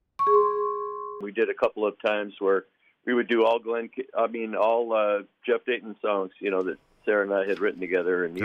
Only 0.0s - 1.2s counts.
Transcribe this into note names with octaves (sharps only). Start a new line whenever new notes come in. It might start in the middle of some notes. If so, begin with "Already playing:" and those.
C#6
G#4
C6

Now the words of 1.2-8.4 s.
we did a couple of times where we would do all Glen, I mean all uh, Jeff Dayton songs, you know that Sarah and I had written together, and Okay.